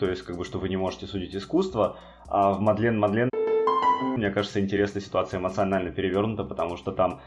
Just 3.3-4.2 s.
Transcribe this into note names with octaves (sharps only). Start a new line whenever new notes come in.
A4
A4
C6
B5
C3